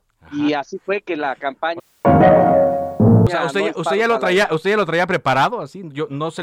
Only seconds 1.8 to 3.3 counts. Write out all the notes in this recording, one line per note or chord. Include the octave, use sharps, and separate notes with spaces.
F#1 F2 D#3 F#3 C#5 F5
D#5 F#5
C#5 F5
A#1 A#2 A3